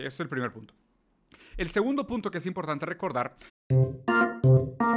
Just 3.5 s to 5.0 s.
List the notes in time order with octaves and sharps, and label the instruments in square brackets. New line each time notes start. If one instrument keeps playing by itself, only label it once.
[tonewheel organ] C3
A#3 F4
C3
A#3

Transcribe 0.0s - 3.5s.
Ese es el primer punto. El segundo punto que es importante recordar